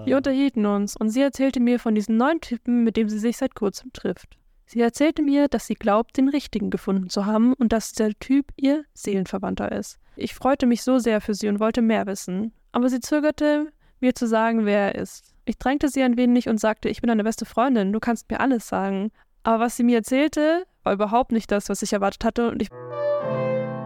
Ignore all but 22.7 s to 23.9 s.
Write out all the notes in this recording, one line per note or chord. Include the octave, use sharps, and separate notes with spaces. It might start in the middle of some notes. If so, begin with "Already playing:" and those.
Already playing: B2 E4
D5
C3 E3 A3 C4 C5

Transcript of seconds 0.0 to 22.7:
Wir unterhielten uns und sie erzählte mir von diesem neuen Typen, mit dem sie sich seit kurzem trifft. Sie erzählte mir, dass sie glaubt, den richtigen gefunden zu haben und dass der Typ ihr Seelenverwandter ist. Ich freute mich so sehr für sie und wollte mehr wissen, aber sie zögerte, mir zu sagen, wer er ist. Ich drängte sie ein wenig und sagte, ich bin deine beste Freundin, du kannst mir alles sagen. Aber was sie mir erzählte, war überhaupt nicht das, was ich erwartet hatte und ich